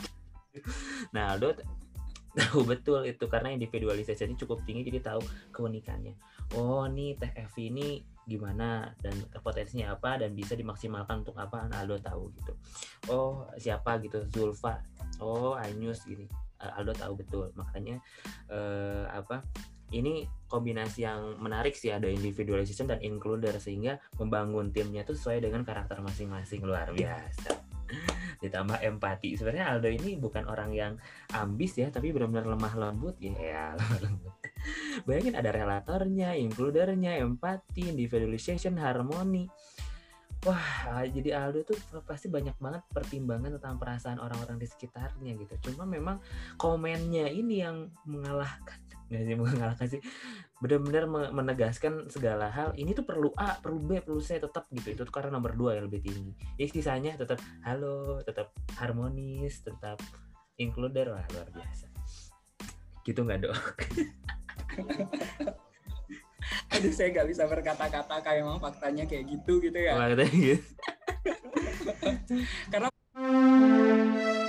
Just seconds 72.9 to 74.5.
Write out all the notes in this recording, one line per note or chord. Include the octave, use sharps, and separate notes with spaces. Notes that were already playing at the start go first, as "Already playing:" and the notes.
C4
A3
E5